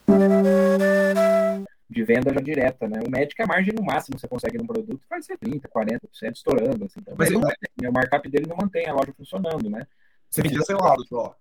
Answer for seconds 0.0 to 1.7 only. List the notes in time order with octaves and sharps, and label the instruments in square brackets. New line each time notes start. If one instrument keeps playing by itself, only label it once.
[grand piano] G3 [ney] E5
[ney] D5
E5
C#5
D5
E5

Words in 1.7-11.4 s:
de venda já direta, né? O Magic, a margem no máximo que você consegue num produto vai ser 30%, 40% estourando. Assim, então, Mas ele ele- não é, o markup dele não mantém a loja funcionando, né? Você vendia selado só.